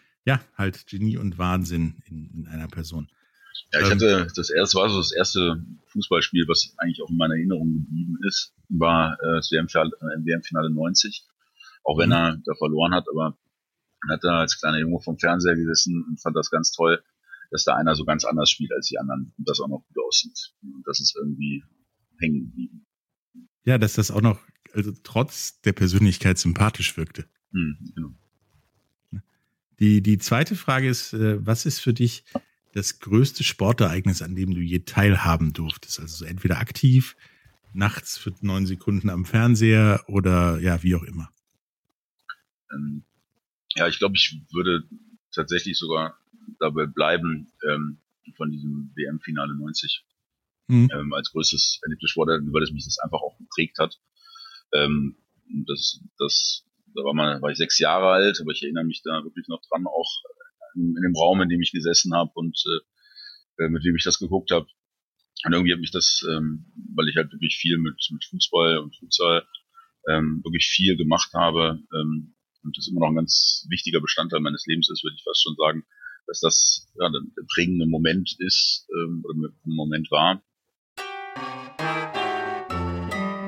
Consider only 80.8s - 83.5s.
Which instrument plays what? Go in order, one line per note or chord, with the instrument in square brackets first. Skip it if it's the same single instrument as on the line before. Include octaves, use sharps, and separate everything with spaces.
[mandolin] F#4 G4 G5
[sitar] B2
[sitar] D#3 A3 E4 [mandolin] D#4 G#4 C6
[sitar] G#2 G4 E5 [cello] F#4
[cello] F2 [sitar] F3 A4 [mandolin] E6
[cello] G3 [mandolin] D#5 B5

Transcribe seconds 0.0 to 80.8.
ja, halt Genie und Wahnsinn in, in einer Person. Ja, ich ähm, hatte das erste, war so das erste Fußballspiel, was eigentlich auch in meiner Erinnerung geblieben ist, war äh, das WM-Finale äh, 90. Auch wenn mhm. er da verloren hat, aber er hat da als kleiner Junge vom Fernseher gesessen und fand das ganz toll, dass da einer so ganz anders spielt als die anderen und das auch noch gut aussieht. Und das ist irgendwie hängen geblieben. Ja, dass das auch noch also trotz der Persönlichkeit sympathisch wirkte. Mhm, genau. Die, die zweite Frage ist, äh, was ist für dich das größte Sportereignis, an dem du je teilhaben durftest? Also so entweder aktiv, nachts für neun Sekunden am Fernseher oder ja, wie auch immer. Ähm, ja, ich glaube, ich würde tatsächlich sogar dabei bleiben ähm, von diesem WM-Finale 90 mhm. ähm, als größtes Erlebnis Sportereignis, weil es mich das einfach auch geprägt hat. Ähm, das, das, da war, man, war ich sechs Jahre alt, aber ich erinnere mich da wirklich noch dran, auch in, in dem Raum, in dem ich gesessen habe und äh, mit wem ich das geguckt habe. Und irgendwie hat mich das, ähm, weil ich halt wirklich viel mit, mit Fußball und Futsal ähm, wirklich viel gemacht habe ähm, und das immer noch ein ganz wichtiger Bestandteil meines Lebens ist, würde ich fast schon sagen, dass das ja, der prägende Moment ist ähm, oder ein Moment war.